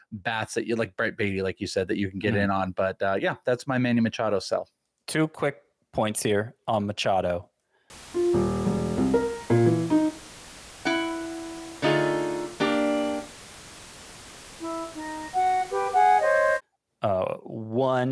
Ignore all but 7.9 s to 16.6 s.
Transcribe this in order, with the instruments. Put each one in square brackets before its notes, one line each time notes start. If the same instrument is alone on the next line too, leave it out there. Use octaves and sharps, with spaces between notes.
[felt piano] F4
D#1
E1
C2
A#4
A#2
E3
D#4
[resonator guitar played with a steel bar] E4 F#5
D3 A3 D#4 F4 G#4
A#3 D4 G4
[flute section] E4
D#4
F#4 F#5
G4 B4
G#4 F#5
C5 C#5 D#5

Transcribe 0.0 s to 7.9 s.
bats that you like Brett Baty, like you said, that you can get mm-hmm. in on. But uh, yeah, that's my Manny Machado sell. Two quick points here on Machado.